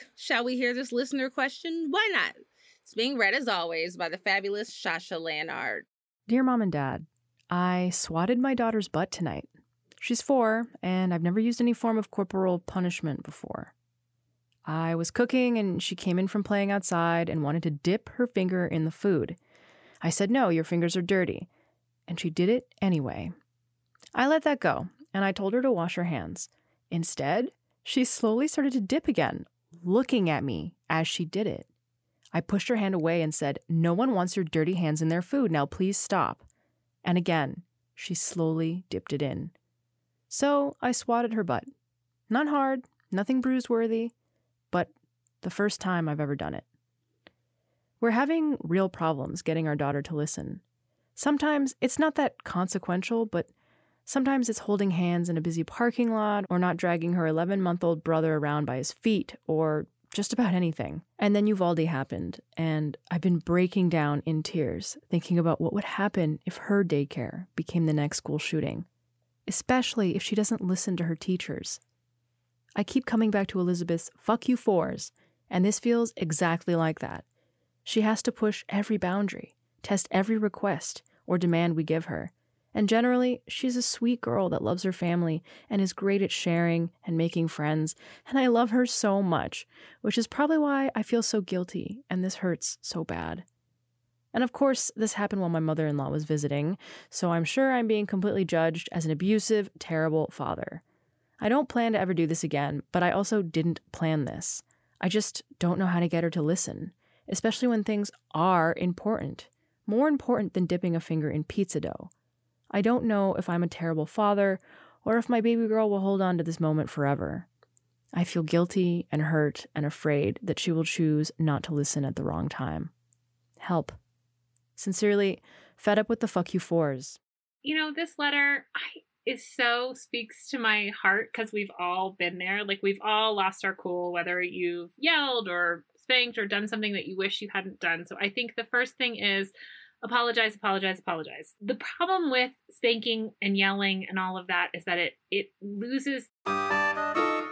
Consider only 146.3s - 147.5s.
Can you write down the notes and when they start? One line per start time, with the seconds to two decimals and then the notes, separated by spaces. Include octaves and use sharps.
146.46 G2 G4 D#6
146.70 G2 D5 A5
146.96 D4 D#5
147.15 D#4 F4 A4 D#5 C#6 E6